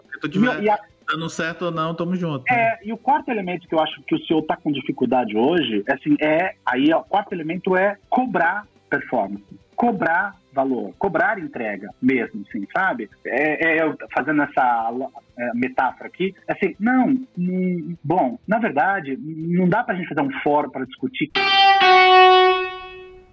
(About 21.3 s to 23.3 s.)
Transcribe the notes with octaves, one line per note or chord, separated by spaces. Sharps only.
G4
F#4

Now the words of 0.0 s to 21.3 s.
Se tu tiver e a... dando certo ou não, tamo junto. É, né? e o quarto elemento que eu acho que o CEO está com dificuldade hoje, é assim, é aí ó, o quarto elemento é cobrar performance. Cobrar valor, cobrar entrega mesmo, assim, sabe? É, é, fazendo essa é, metáfora aqui, é assim, não, hum, bom, na verdade, não dá pra gente fazer um fórum para discutir